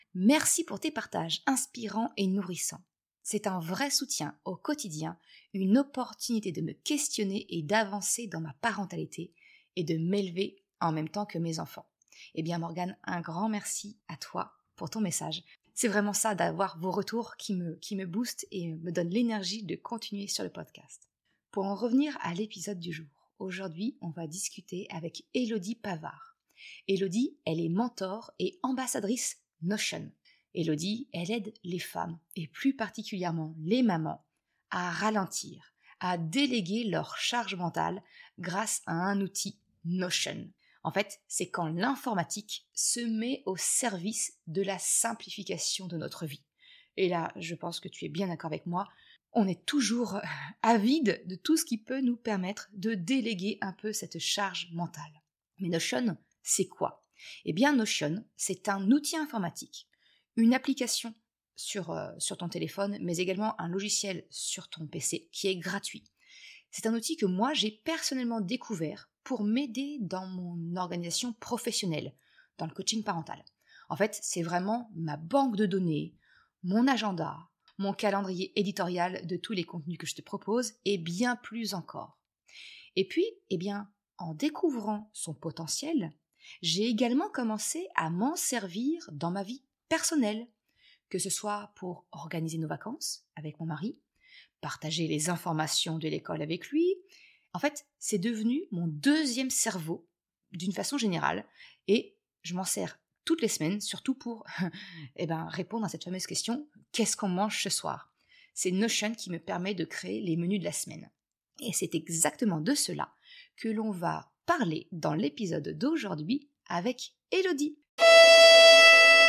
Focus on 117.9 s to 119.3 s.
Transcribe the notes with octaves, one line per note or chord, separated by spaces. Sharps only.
E5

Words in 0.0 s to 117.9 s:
Merci pour tes partages inspirants et nourrissants. C'est un vrai soutien au quotidien, une opportunité de me questionner et d'avancer dans ma parentalité et de m'élever en même temps que mes enfants. Eh bien Morgane, un grand merci à toi pour ton message. C'est vraiment ça d'avoir vos retours qui me, qui me booste et me donne l'énergie de continuer sur le podcast. Pour en revenir à l'épisode du jour, aujourd'hui on va discuter avec Elodie Pavard. Elodie, elle est mentor et ambassadrice Notion. Elodie, elle aide les femmes, et plus particulièrement les mamans, à ralentir, à déléguer leur charge mentale grâce à un outil Notion. En fait, c'est quand l'informatique se met au service de la simplification de notre vie. Et là, je pense que tu es bien d'accord avec moi, on est toujours avide de tout ce qui peut nous permettre de déléguer un peu cette charge mentale. Mais Notion, c'est quoi? Eh bien, Notion, c'est un outil informatique une application sur, euh, sur ton téléphone, mais également un logiciel sur ton PC qui est gratuit. C'est un outil que moi j'ai personnellement découvert pour m'aider dans mon organisation professionnelle, dans le coaching parental. En fait, c'est vraiment ma banque de données, mon agenda, mon calendrier éditorial de tous les contenus que je te propose et bien plus encore. Et puis, eh bien, en découvrant son potentiel, j'ai également commencé à m'en servir dans ma vie personnel, que ce soit pour organiser nos vacances avec mon mari, partager les informations de l'école avec lui. En fait, c'est devenu mon deuxième cerveau d'une façon générale et je m'en sers toutes les semaines, surtout pour eh ben, répondre à cette fameuse question qu'est-ce qu'on mange ce soir? C'est Notion qui me permet de créer les menus de la semaine. Et c'est exactement de cela que l'on va parler dans l'épisode d'aujourd'hui avec Elodie.